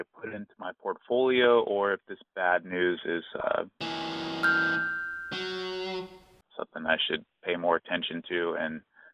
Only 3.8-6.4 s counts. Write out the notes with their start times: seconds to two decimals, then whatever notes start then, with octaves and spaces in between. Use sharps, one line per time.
3.81 E3 A#3
4.43 F6 G6
5.33 F#3